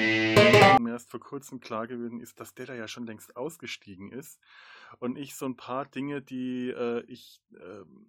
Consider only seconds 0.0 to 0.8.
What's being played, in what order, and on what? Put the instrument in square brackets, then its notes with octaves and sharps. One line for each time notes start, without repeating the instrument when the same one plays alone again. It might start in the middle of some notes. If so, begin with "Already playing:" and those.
Already playing: [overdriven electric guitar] A2
[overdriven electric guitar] A#2 [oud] G#3
[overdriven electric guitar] C3 [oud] G#3
[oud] G3